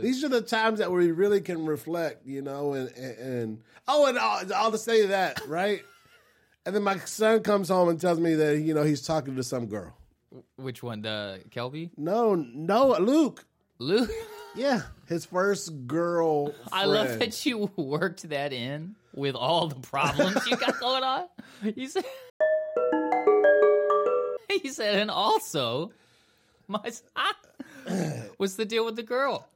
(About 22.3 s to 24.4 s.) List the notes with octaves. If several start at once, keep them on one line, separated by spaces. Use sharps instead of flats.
D#5
B4
D#4
F#5
G#4
D5
G#4
D6
B4